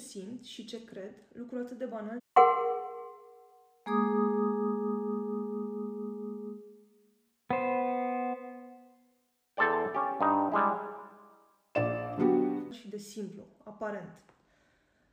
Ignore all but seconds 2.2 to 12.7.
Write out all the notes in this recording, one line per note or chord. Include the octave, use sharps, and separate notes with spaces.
G#4 A#4 F#5 C6
G#3 A#3 G#4 D6 D#6
B3 C5
E2 A4 C5 D5 G5
C#4 G4
G2 D#4
G3 G#3 E4
A#1 D5 E7
D3 F#3 B3 F#4 G4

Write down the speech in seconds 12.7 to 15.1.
și de simplu, aparent.